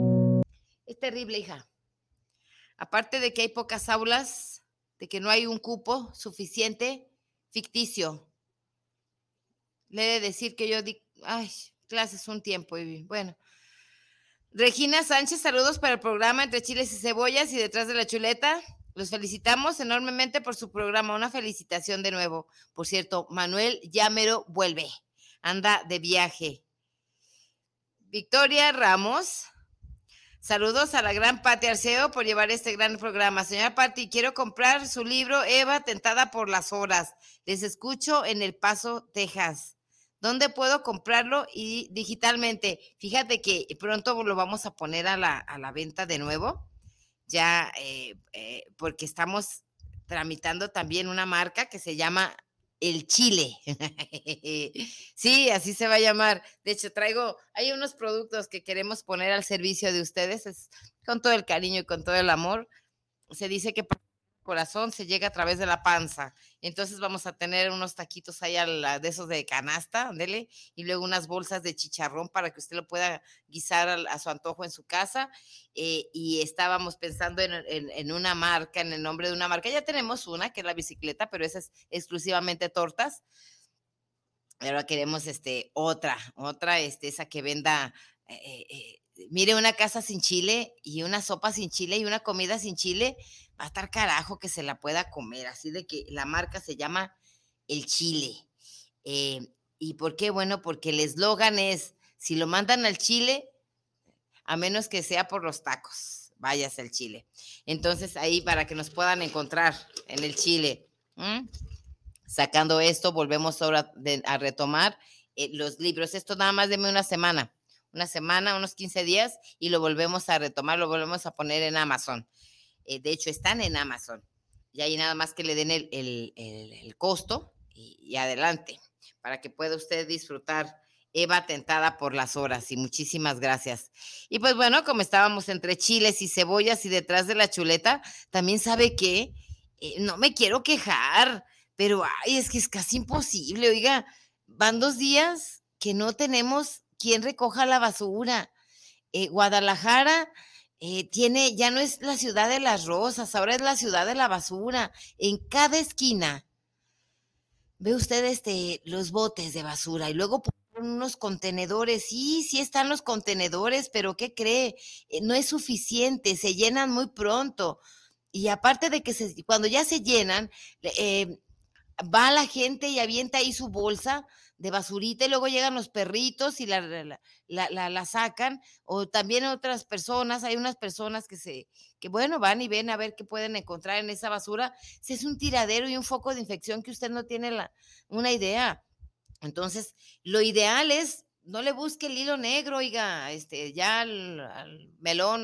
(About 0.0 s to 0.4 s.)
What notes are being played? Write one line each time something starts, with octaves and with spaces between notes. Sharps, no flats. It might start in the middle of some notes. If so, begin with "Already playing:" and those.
Already playing: B2 F#3